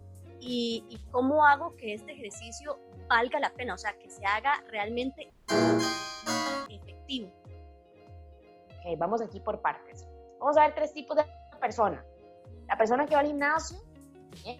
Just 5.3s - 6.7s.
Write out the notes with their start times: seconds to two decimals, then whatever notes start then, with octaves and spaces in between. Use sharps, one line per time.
5.48 A#1 E2 G2 E3 G5 C6
5.79 D#5 G5 G#5 C6
6.26 D#4 C#5 F5 F#5 B5
6.46 C#4